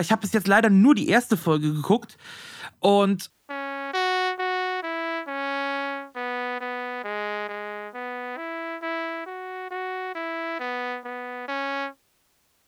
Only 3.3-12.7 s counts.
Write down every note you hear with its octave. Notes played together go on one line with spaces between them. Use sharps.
C#4
F#4
F#4
E4
C#4
B3
B3
G#3
G#3
B3
E4
E4
F#4
F#4
E4
B3
B3
C#4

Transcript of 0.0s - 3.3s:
Ich habe bis jetzt leider nur die erste Folge geguckt und